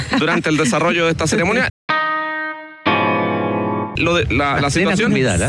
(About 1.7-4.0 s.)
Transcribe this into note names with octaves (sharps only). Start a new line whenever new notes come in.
D#4
G#2 B2 E3 F3 C#4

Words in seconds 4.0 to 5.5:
Lo de, la, la Cena situación con Vidal, ¿eh?